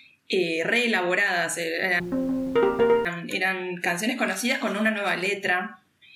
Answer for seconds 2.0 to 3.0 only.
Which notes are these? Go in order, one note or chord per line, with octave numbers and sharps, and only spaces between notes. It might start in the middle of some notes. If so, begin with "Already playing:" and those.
Already playing: F3
C4
C4
F3
A#4
A#3 G4
A#3 A#4
A#4